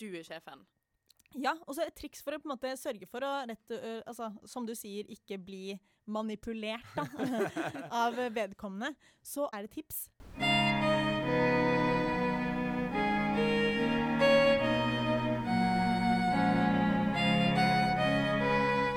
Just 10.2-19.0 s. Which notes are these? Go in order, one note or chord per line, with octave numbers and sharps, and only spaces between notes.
C#3 G#3 D#4 F5
D#5
C#3 F3 B3 D#4 B4
D#3 F#3 B3
D#3 G#3 C#4 G#4
A#4
D#3 A#3 C#4
C#5
B2 A#3 D#4 D#5
A#2 F#3 A#3 F#5
A#2 F3 G#3 C#4
C#3 F3 G#3 F5
F#5
C#3 G#3 C#4 D#5
B4